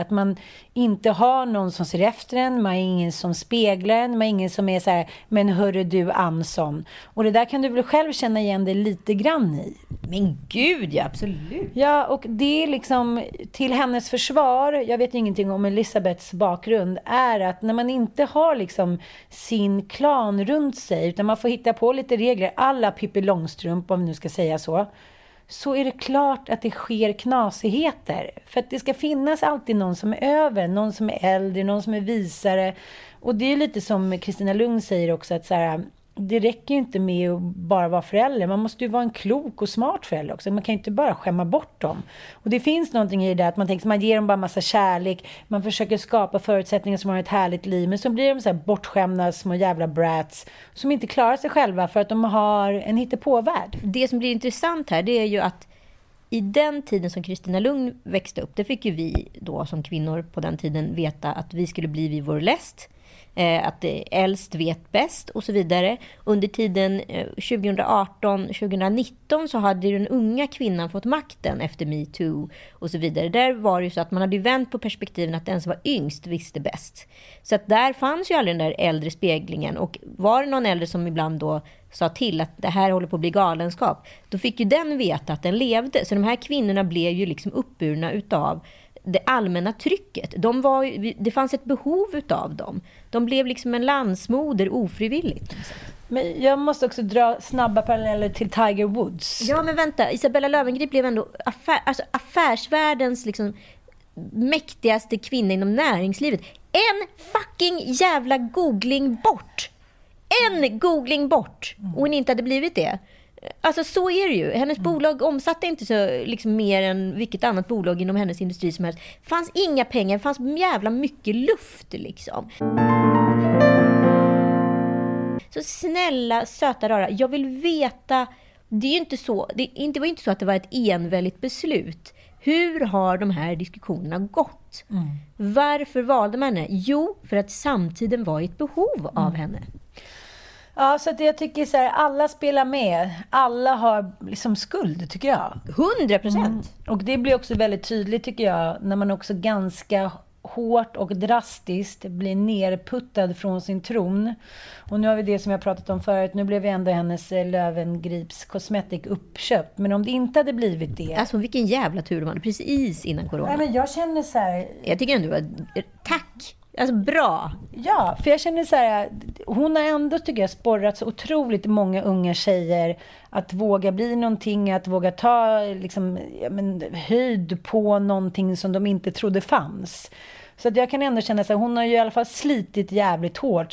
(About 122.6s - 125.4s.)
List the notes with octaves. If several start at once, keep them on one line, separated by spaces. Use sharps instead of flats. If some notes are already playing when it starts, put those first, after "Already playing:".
Already playing: A#2 A3 D4 G5
A#2 A5
C6
A3 D4
A#5
A#2
E5
F3 C4
D5
A#2
F3 C4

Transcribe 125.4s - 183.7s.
Så snälla, söta rara, jag vill veta. Det är inte så, det, inte, var inte så att det var ett enväldigt beslut. Hur har de här diskussionerna gått? Varför valde man henne? Jo, för att samtiden var i ett behov av henne. Ja, så att jag tycker så här, alla spelar med. Alla har liksom skuld, tycker jag. 100 procent. Och det blir också väldigt tydligt, tycker jag, när man också ganska hårt och drastiskt blir nerputtad från sin tron. Och nu har vi det som jag pratat om förut. Nu blev ju ändå hennes eh, Lövengrips Cosmetic uppköpt. Men om det inte hade blivit det. Alltså vilken jävla tur de hade precis innan corona. Nej, men jag känner så här. Jag tycker ändå att, tack! Alltså bra! Ja, för jag känner så här, hon har ändå tycker jag sporrat så otroligt många unga tjejer att våga bli någonting, att våga ta liksom, ja, men, höjd på någonting som de inte trodde fanns. Så att jag kan ändå känna så här, hon har ju i alla fall slitit jävligt hårt.